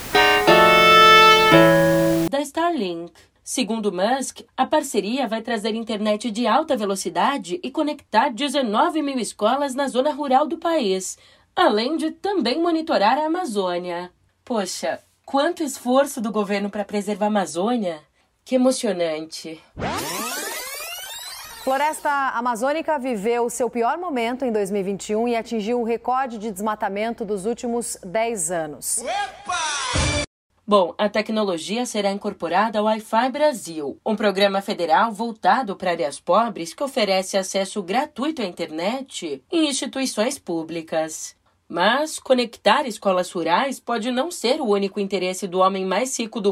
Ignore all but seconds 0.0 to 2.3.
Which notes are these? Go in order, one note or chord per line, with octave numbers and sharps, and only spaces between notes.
D#4 G#4 C5 D5 F#5 A#5
F3 A3 F#4 A4 D5 D#5 A5
E3 E4 C#5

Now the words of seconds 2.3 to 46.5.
da Starlink. Segundo Musk, a parceria vai trazer internet de alta velocidade e conectar 19 mil escolas na zona rural do país, além de também monitorar a Amazônia. Poxa, Quanto esforço do governo para preservar a Amazônia? Que emocionante. Floresta Amazônica viveu seu pior momento em 2021 e atingiu o recorde de desmatamento dos últimos 10 anos. Bom, a tecnologia será incorporada ao Wi-Fi Brasil, um programa federal voltado para áreas pobres que oferece acesso gratuito à internet em instituições públicas. Mas conectar escolas rurais pode não ser o único interesse do homem mais rico do